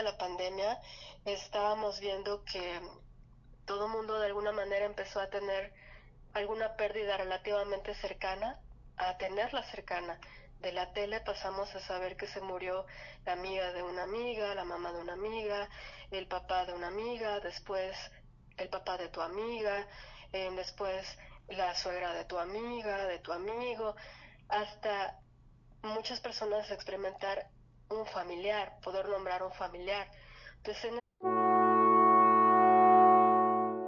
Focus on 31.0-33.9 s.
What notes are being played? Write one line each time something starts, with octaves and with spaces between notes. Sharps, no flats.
A2 F#4